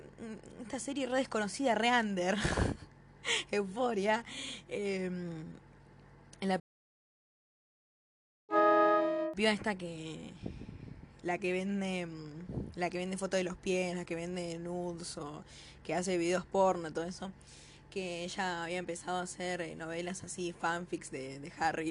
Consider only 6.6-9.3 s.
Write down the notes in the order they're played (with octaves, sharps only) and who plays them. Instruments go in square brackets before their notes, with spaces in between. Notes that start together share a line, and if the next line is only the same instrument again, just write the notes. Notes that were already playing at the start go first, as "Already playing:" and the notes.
[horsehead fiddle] E4 D#5 [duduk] G#4